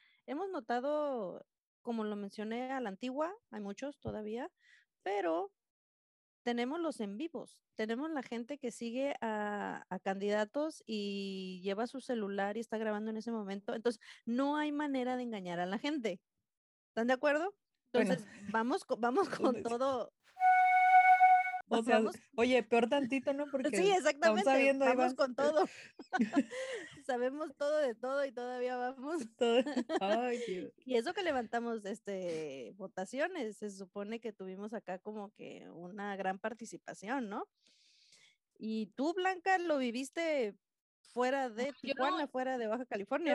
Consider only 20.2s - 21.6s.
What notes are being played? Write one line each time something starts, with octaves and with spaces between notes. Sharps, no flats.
F#5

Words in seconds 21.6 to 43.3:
O sea, vamos... Oye, peor tantito, ¿no? Porque sí, exactamente. Sabiendo, vamos con todo. Sabemos todo de todo y todavía vamos. Todo. Ay. Y eso que levantamos este, votaciones, se supone que tuvimos acá como que una gran participación, ¿no? Y tú, Blanca, lo viviste fuera de Tijuana, yo, fuera de Baja California.